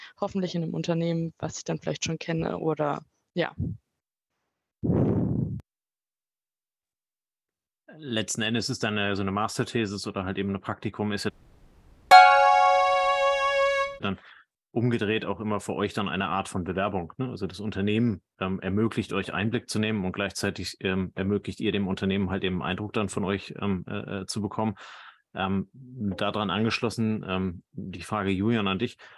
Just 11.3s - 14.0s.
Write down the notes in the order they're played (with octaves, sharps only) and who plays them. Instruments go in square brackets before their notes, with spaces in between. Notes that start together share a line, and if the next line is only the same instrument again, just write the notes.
[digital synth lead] C#5 [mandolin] F#5 G#5 F6